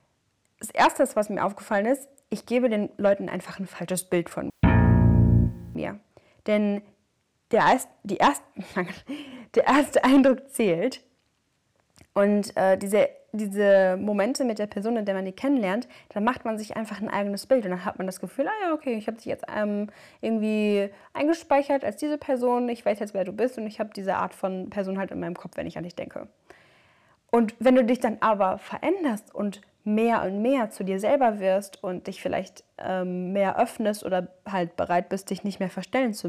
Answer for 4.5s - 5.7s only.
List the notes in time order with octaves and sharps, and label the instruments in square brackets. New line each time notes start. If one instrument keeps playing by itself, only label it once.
[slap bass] A#1 F2 A2